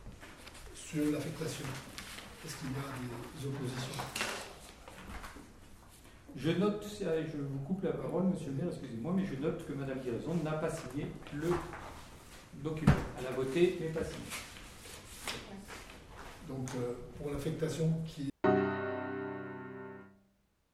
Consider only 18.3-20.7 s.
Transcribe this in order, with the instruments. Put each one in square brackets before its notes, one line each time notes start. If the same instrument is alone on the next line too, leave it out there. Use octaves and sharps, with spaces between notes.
[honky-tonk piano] G2 C3 F#4 D#5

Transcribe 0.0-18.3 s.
Sur l'affectation, est-ce qu'il y a des oppositions? Je note, je vous coupe la parole, monsieur le maire, excusez-moi, mais je note que madame Guérison n'a pas signé le document. Elle a voté, mais pas signé. Donc, euh, pour l'affectation qui